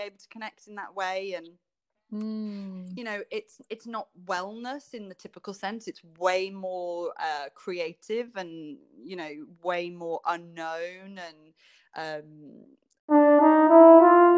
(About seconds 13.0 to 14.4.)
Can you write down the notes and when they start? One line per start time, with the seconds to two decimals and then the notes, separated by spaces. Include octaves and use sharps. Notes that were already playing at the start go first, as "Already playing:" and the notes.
13.10 D4
13.41 D#4
13.70 E4
14.01 F4